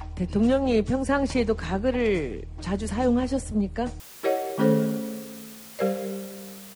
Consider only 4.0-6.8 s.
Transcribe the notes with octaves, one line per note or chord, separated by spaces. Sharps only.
E4 G4 A#4 C#5 D#5 F#5
D#3 A3 C#4 G#4 A4 C5
G3 G4 A#4 C5 D5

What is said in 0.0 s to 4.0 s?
대통령이 평상시에도 가글을 자주 사용하셨습니까?